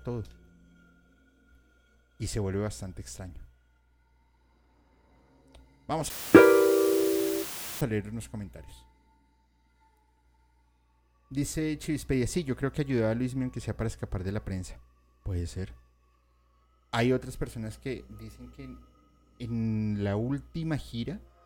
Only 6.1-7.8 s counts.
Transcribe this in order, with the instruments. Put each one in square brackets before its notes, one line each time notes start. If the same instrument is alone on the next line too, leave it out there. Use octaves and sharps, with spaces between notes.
[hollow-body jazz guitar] E4 G4 A#4 B4 D5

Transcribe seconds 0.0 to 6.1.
todo. Y se vuelve bastante extraño. Vamos